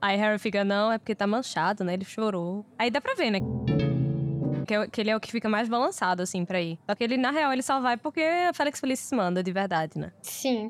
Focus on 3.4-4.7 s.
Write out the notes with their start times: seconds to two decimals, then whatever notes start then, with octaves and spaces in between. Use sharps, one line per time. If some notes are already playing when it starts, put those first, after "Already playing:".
Already playing: E1 D2 C3
3.67 A2 D3 E3 A3 C#4
3.79 C#3
3.92 C3
4.04 C#3
4.41 D#3 F#3 B3 D4